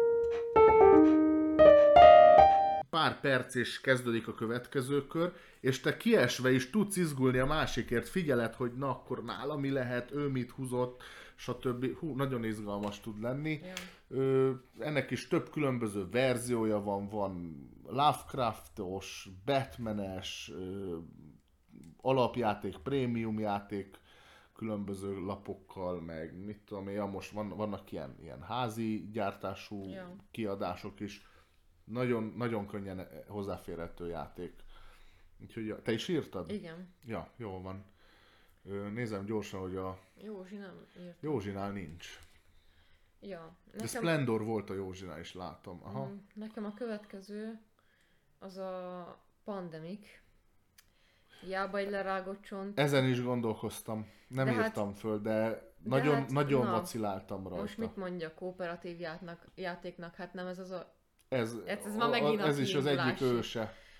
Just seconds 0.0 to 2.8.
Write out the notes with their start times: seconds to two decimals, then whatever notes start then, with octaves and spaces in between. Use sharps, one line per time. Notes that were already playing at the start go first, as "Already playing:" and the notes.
Already playing: A#4
0.56 A4
0.68 A4
0.81 G4
0.92 D#4
1.59 D#5
1.65 D5
1.96 F5
2.02 D#5
2.38 G5